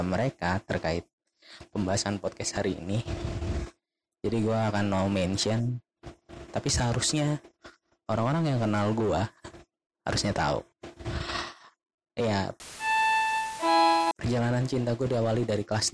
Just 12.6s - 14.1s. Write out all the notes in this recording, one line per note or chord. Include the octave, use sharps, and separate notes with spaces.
A5
E4 G#5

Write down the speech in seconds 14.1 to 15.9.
perjalanan cinta gue diawali dari kelas